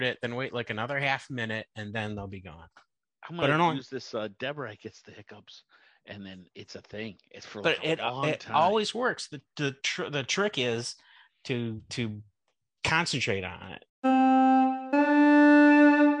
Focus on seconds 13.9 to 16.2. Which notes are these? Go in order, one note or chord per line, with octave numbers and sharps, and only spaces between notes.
C4
D4